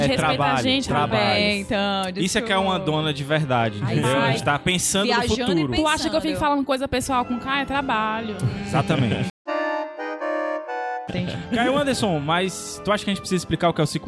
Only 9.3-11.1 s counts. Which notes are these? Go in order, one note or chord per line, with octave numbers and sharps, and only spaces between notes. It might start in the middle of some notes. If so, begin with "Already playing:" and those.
D4 D#4 F4 D5 A5 A#5
D#4 G#4 B4 D#5 G5
D#4 F4 C#5 D5
B4 F#5 A5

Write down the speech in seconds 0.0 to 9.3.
É Respeita a trabalho, gente, trabalho. É, então, Isso é que é uma dona de verdade, entendeu? ai. A gente tá pensando Viajando no e futuro. pensando. Tu acha que eu fico falando coisa pessoal com o Caio? É trabalho. Exatamente.